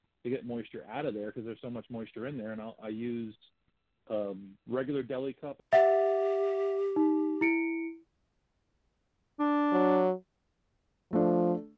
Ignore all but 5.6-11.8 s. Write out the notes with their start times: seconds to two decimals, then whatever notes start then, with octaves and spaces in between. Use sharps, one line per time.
5.73 G4 E5 F#5 A6
6.96 D#4
7.41 E4 C#7 D7
9.40 D4
9.72 F#3
11.13 F3 A3 D4